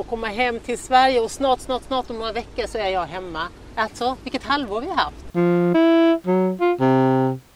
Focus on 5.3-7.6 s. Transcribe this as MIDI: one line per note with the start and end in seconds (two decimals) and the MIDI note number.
5.36 5.73 53
5.74 6.12 64
6.27 6.51 54
6.61 6.73 65
6.80 7.31 48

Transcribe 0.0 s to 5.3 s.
komma hem till Sverige och snart, snart, snart om några veckor så är jag hemma. Alltså, vilket halvår vi har haft.